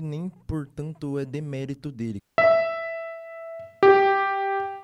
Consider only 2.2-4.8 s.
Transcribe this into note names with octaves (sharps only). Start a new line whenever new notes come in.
E5
G4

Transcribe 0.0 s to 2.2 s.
nem por tanto é demérito dele,